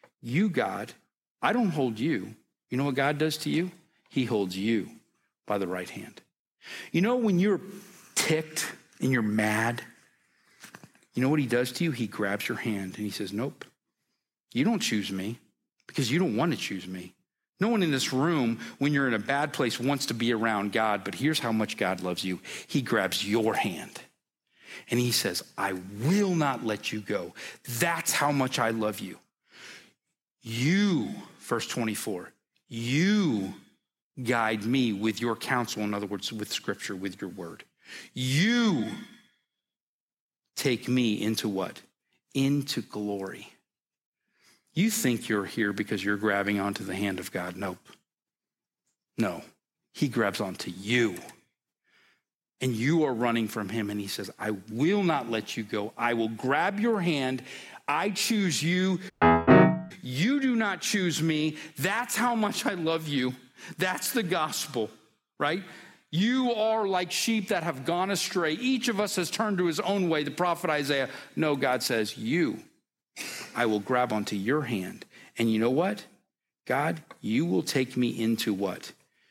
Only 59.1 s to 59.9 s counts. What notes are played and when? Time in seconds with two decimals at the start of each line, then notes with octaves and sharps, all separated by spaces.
59.22 E2
59.47 C3 D#3 F#3